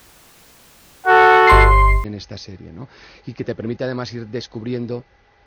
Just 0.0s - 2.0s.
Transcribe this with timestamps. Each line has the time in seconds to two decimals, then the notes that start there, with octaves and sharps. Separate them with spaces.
1.07 F#4 A4 F#5
1.47 G1 C6 C7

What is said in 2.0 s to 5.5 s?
en esta serie, ¿no? Y que te permite además ir descubriendo